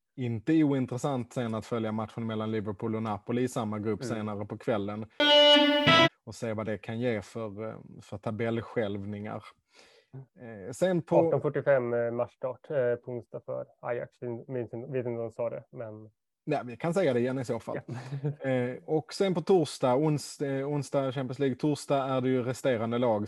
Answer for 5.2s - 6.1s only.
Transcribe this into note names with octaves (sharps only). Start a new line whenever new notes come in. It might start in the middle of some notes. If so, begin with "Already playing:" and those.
Already playing: D4
E4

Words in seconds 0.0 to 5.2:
Inte ointressant sen att följa matchen mellan Liverpool och Napoli i samma grupp mm. senare på kvällen